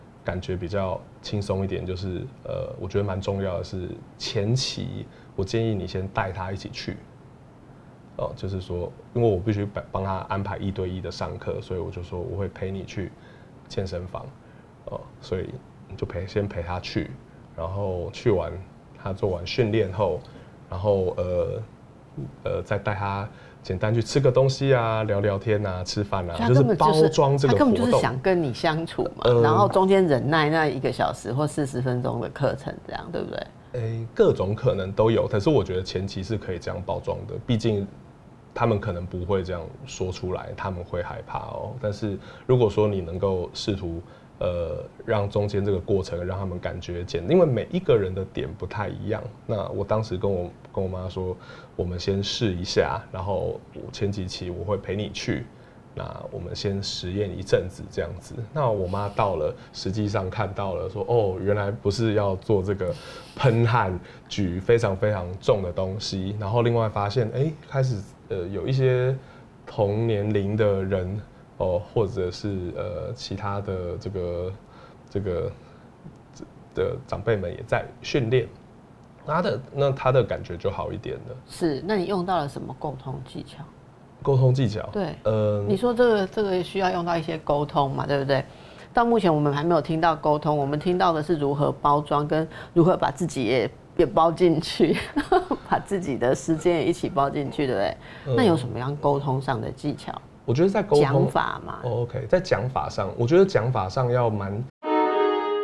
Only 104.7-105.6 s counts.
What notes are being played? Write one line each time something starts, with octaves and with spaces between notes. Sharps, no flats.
D#4 F#4 A4
G#4